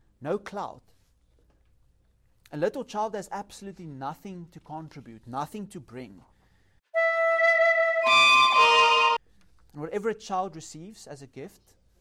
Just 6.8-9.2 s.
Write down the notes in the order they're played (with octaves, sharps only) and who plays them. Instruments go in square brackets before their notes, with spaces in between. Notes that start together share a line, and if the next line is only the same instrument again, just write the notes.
[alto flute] E5
[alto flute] C6 [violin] D6 D#7
[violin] A#4 D#5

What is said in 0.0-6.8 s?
no clout. A little child has absolutely nothing to contribute, nothing to bring.